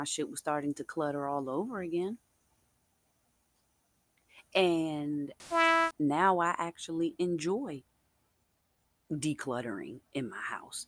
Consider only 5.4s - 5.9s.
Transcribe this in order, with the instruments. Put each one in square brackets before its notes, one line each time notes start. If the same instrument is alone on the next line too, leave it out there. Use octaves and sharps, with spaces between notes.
[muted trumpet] E4